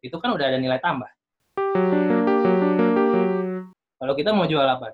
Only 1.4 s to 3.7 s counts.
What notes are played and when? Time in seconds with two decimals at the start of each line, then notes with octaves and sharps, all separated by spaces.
1.57 G4
1.75 F#3
1.92 D4
2.10 A#3
2.27 G4
2.45 F#3
2.62 D4
2.79 A#3
2.96 G4
3.14 F#3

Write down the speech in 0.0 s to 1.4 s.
Itu kan udah ada nilai tambah.